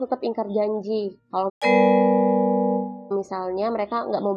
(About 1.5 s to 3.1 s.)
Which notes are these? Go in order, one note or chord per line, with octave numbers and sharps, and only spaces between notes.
G3 B3 A#4 B4 D5 G#5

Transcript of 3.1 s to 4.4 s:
misalnya mereka nggak mau